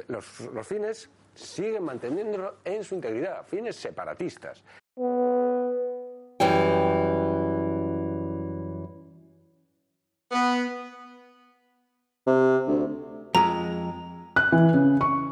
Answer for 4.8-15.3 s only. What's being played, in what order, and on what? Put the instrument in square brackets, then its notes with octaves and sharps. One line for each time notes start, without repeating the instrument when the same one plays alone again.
[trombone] B3
[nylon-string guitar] F#2 E3 G3 G5
[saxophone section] B3
[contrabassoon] C3
D2
[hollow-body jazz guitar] F2 G#3 [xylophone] A#5
[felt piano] F#6
E3
C#3
C#6